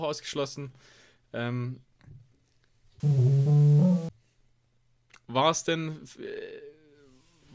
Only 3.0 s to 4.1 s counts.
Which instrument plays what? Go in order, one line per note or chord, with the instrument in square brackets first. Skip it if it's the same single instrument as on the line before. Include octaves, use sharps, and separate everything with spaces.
[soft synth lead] D3
C#3
B2
C#3
D3
F#3
E3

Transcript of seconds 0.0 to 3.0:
ausgeschlossen. Ähm,